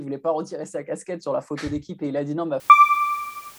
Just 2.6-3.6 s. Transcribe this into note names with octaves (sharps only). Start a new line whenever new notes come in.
D6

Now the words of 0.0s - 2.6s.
voulait pas retirer sa casquette sur la photo d'équipe et il a dit non, bah,